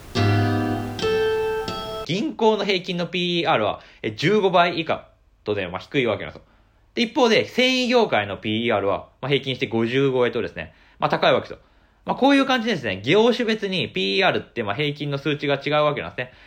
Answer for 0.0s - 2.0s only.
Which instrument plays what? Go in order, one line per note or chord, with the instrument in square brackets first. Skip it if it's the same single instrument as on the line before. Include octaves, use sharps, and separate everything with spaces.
[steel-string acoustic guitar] G#2 B3 F4 G4
A4 G5
E5